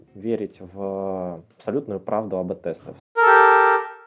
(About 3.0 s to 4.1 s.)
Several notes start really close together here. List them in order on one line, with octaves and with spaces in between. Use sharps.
A#4 A4 G4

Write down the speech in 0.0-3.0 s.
верить в абсолютную правду об тестов.